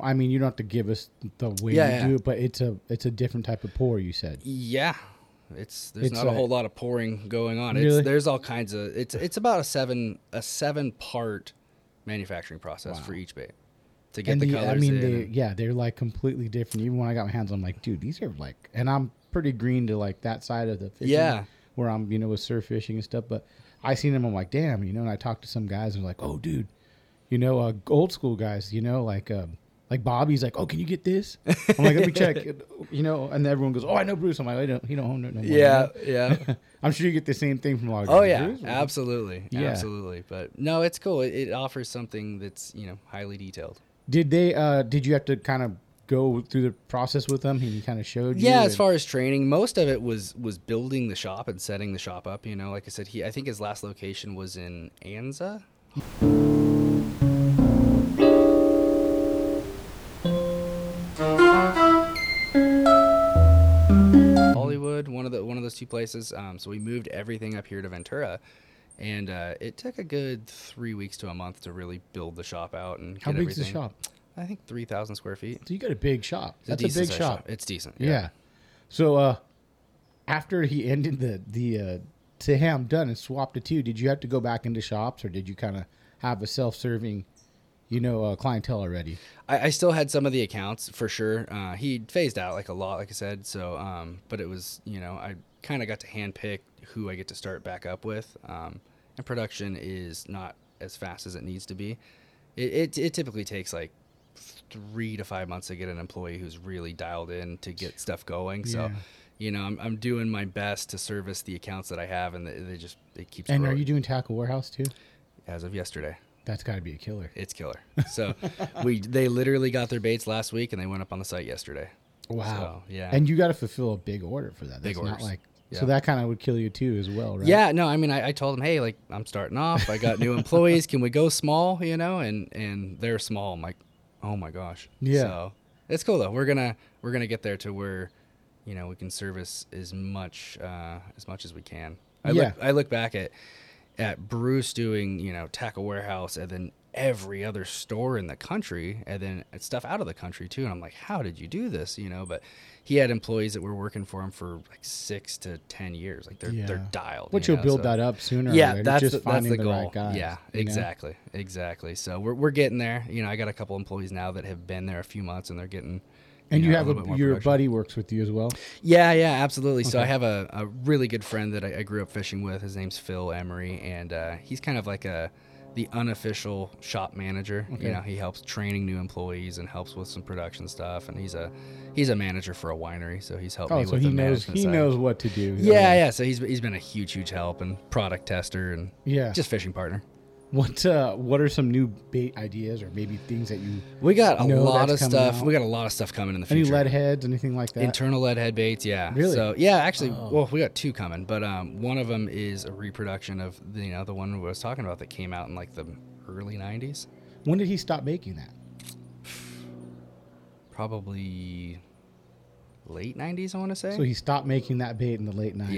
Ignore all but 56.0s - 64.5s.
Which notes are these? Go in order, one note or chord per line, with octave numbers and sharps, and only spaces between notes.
A2 D3
C#3
D1 A#1 C4
D4 E4 G4 G#4 C#5 D#5
F3 C5
D#3
F4
F#3
E4
C7
C#4
E5
E2
G3
C#4
F5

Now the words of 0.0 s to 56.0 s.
I mean, you don't have to give us the way Yeah, you yeah. do it, but it's a it's a different type of pour. You said. Yeah. It's there's It's not a a- whole lot of pouring going on. Really? It's there's all kinds of it's it's about a seven a seven part manufacturing process Wow. for each bait to get and the, the, colors I mean, in. they, yeah, they're like completely different. Even when I got my hands on, I'm like, dude, these are like, and I'm pretty green to like that side of the fishing. Yeah. Where I'm, you know, with surf fishing and stuff. But I seen them, I'm like, damn, you know. And I talked to some guys and like, oh, dude, you know, uh, old school guys, you know, like, um, like Bobby's like, oh, can you get this? I'm like, let me check, you know. And everyone goes, oh, I know Bruce. I'm like, I don't, he don't own it no more. yeah, you know? yeah. I'm sure you get the same thing from a lot of Oh yeah, Bruce? absolutely, Yeah. absolutely. But no, it's cool. It, it offers something that's you know highly detailed. Did they? uh Did you have to kind of go through the process with them? He kind of showed you. Yeah, as far as training, most of it was was building the shop and setting the shop up. You know, like I said, he I think his last location was in Anza, Mm-hmm.